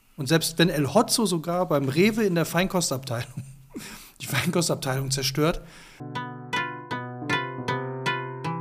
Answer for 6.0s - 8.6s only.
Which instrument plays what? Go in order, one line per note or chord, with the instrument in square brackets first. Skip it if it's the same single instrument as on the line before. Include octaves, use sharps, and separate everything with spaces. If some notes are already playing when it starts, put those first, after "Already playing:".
Already playing: [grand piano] B2 D3
[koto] B3
F4 B4
[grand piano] B2 [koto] B3
[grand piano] D3
[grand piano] C3 [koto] F4 B4
[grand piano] B2
[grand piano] C3 [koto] B3
[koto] F4 B4
E3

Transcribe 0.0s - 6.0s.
Und selbst wenn El Hotzo sogar beim Rewe in der Feinkostabteilung die Feinkostabteilung zerstört,